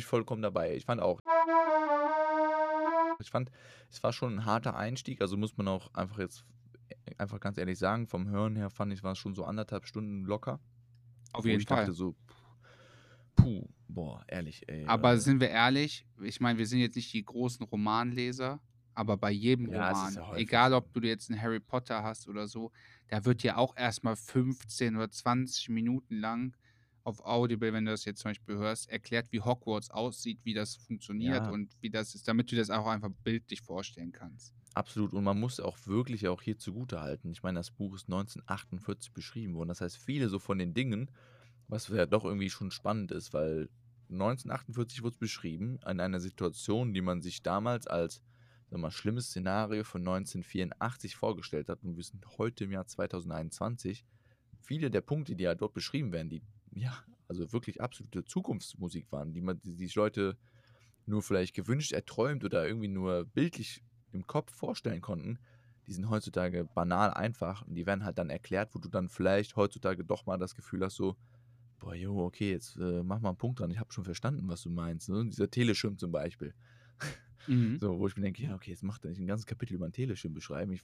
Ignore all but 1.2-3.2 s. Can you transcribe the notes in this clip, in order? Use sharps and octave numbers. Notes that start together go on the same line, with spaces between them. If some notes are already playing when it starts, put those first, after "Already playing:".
E4
E4
D#4
D4
D#4
E4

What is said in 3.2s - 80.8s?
ich fand, es war schon ein harter Einstieg, also muss man auch einfach jetzt einfach ganz ehrlich sagen, vom Hören her fand ich, war es schon so anderthalb Stunden locker. Auf jeden ich Fall. dachte so, puh, boah, ehrlich, ey. Aber äh, sind wir ehrlich, ich meine, wir sind jetzt nicht die großen Romanleser, aber bei jedem ja, Roman, ja egal ob du jetzt einen Harry Potter hast oder so, da wird ja auch erstmal 15 oder 20 Minuten lang auf Audible, wenn du das jetzt zum Beispiel hörst, erklärt, wie Hogwarts aussieht, wie das funktioniert ja. und wie das ist, damit du das auch einfach bildlich vorstellen kannst. Absolut. Und man muss auch wirklich auch hier zugute halten. Ich meine, das Buch ist 1948 beschrieben worden. Das heißt, viele so von den Dingen, was ja doch irgendwie schon spannend ist, weil 1948 wurde es beschrieben, in einer Situation, die man sich damals als sag mal, schlimmes Szenario von 1984 vorgestellt hat. Und wir sind heute im Jahr 2021. Viele der Punkte, die ja dort beschrieben werden, die ja, also wirklich absolute Zukunftsmusik waren, die man die sich Leute nur vielleicht gewünscht, erträumt oder irgendwie nur bildlich im Kopf vorstellen konnten, die sind heutzutage banal einfach und die werden halt dann erklärt, wo du dann vielleicht heutzutage doch mal das Gefühl hast, so, boah, jo, okay, jetzt äh, mach mal einen Punkt dran, ich habe schon verstanden, was du meinst. Ne? Dieser Teleschirm zum Beispiel. Mhm. So, wo ich mir denke, ja, okay, jetzt macht er nicht ein ganzes Kapitel über einen Teleschirm beschreiben. Ich